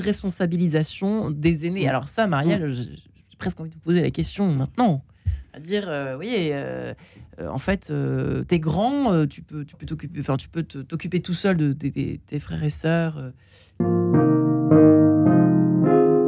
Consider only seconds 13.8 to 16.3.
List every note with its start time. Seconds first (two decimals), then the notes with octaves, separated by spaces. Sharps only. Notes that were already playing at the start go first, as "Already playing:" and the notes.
Already playing: G#2 F3 A#3 F4
14.13 C3 D#3 A#3 D#4
14.70 G#2 D#3 A#3 D#4
15.26 C3 F3 G#3 D#4
15.82 D#3 C4 F4 G#4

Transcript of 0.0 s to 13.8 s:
responsabilisation des aînés. Alors ça, Marielle, j'ai j'ai presque envie de vous poser la question maintenant. À dire, euh, oui, euh, euh, en fait, t'es grand, tu peux tu peux t'occuper, enfin, tu peux t'occuper tout seul de, tes frères et sœurs